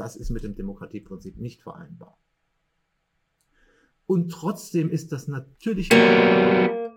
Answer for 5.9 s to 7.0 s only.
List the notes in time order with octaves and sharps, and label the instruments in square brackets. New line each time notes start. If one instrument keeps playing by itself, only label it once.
[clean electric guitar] F#3 G3 B3 [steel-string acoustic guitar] A#3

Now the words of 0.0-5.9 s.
das ist mit dem Demokratieprinzip nicht vereinbar. Und trotzdem ist das natürlich